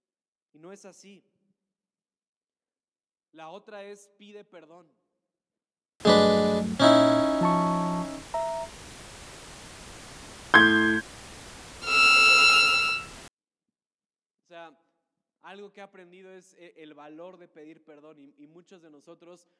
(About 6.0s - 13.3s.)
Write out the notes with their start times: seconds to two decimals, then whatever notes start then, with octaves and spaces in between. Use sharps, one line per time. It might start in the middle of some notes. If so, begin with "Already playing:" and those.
6.05 G2 F#3 G#3 A3 D4 B4
6.80 A#2 C#4 D#4 E4
7.41 F3 A5 C#6
8.34 E5 A#5
10.54 A2 C6 G6 G#6
11.86 E6 F6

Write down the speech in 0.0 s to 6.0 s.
Y no es así. La otra es pide perdón.